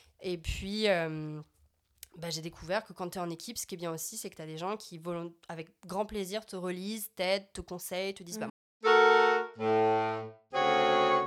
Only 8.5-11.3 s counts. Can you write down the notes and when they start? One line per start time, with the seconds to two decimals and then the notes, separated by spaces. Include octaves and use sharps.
8.84 A3 F#4 A4 A#4
9.58 A2
10.53 D2 C#3 C4 F#4 G#4 C#5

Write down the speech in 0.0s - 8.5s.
Et puis, bah, j'ai découvert que quand tu es en équipe, ce qui est bien aussi, c'est que tu as des gens qui, avec grand plaisir, te relisent, t'aident, te conseillent, te disent bah, Mhm.